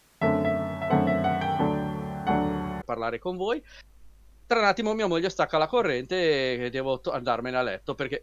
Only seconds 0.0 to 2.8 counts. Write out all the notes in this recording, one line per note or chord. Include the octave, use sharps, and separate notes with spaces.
F#2 D3 A3 C4 E5
E5
E5
F#2 D3 A3 C4 F#5
E5
F#5
G5
D2 D3 F#3 A3 D4
D2 D3 F#3 A3 D4 F#5